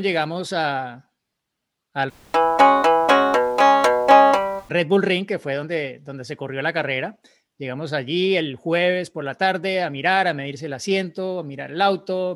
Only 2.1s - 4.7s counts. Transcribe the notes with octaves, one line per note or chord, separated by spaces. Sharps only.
E3
G#3 C#4 F#4
E3
G#3 C#4 F#4
B2
G#3 C#4
B2
G#3 C#4
G3